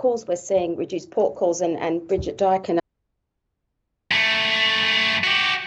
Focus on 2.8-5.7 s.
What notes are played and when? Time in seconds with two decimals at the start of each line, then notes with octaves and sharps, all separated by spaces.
4.11 F#2 A3
5.24 F#4 G4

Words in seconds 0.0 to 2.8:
calls. We're seeing reduced port calls, and, and Bridget Diakun,